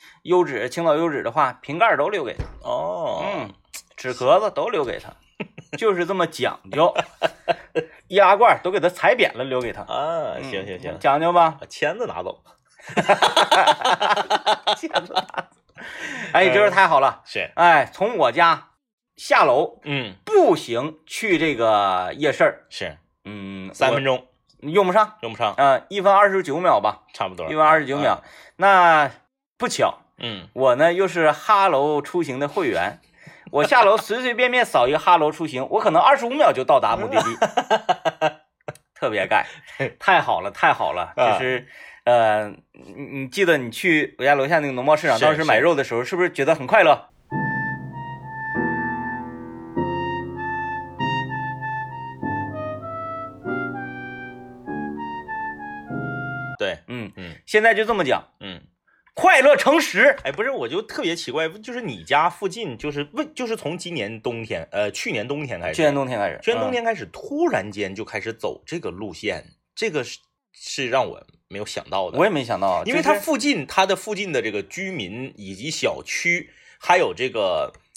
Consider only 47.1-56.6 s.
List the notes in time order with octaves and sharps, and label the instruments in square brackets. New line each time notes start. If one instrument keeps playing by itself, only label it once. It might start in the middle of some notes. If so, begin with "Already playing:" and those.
[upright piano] C#2 C3 D#3 G3 B3 [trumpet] A5
[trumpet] A#5
A5
[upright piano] E2 B2 F#3 A#3
[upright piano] F2 C#3 F3 [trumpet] A#5
[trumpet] A5
[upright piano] C2 C3 D#3 [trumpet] A#5
[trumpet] A5
A5
A#5
[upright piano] G#1 F#2 D3 [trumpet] A5
[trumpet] D#5
E5
[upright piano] B2 F#3 B3 D4 G4 [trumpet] F5
[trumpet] G5
[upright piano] D2 D3 F#3 [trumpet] G#5
[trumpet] A#5
A5
G#5
[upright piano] E2 C3 D#3 G#3 B3 [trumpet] F5